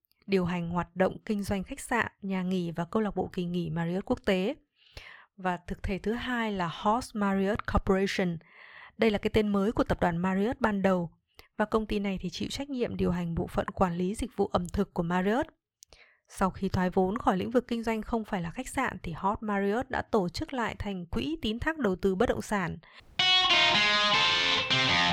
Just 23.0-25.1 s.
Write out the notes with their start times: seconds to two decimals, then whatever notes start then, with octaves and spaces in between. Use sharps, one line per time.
23.20 F#4
23.50 D#4 F4
23.75 G#3
24.15 A4 C5
24.71 C3 C4
24.89 F2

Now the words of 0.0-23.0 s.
điều hành hoạt động kinh doanh khách sạn, nhà nghỉ và câu lạc bộ kỳ nghỉ Marriott quốc tế. Và thực thể thứ hai là Host Marriott Corporation. Đây là cái tên mới của tập đoàn Marriott ban đầu và công ty này thì chịu trách nhiệm điều hành bộ phận quản lý dịch vụ ẩm thực của Marriott. Sau khi thoái vốn khỏi lĩnh vực kinh doanh không phải là khách sạn thì Hot Marriott đã tổ chức lại thành quỹ tín thác đầu tư bất động sản.